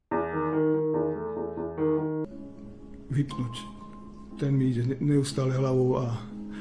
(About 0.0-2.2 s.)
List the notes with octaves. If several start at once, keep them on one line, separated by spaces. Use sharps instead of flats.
E2
D#3
D#3
D#3
E2
A3
E2
E2
D#3
D#3